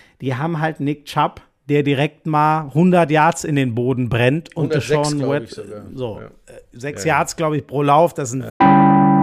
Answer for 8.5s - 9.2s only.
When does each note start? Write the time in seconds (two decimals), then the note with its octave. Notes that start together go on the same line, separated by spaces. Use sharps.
8.60 D3 G3 C#4 E4 G5 B5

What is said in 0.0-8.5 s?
die haben halt Nick Chubb der direkt mal 100 Yards in den Boden brennt und Deshaun Wett, so ja. Äh, sechs ja, Yards, glaube ich, pro Lauf, das ist ein ja.